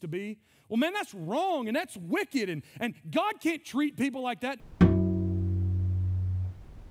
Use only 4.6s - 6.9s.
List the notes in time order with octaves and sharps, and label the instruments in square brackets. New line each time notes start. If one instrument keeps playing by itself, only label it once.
[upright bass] F#2 E4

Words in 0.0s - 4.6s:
to be. Well, man, that's wrong and that's wicked, and, and God can't treat people like that.